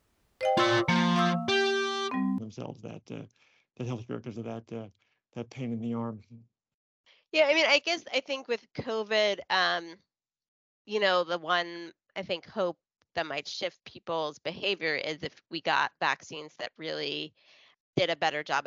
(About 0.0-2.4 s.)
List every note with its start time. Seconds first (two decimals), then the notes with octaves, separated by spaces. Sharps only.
0.41 C5 D#5 G5
0.57 F4 D5 C6 C#6 E6
0.88 F3 A#3
1.16 F5 C#6 E6
1.49 G4
2.11 G3 C4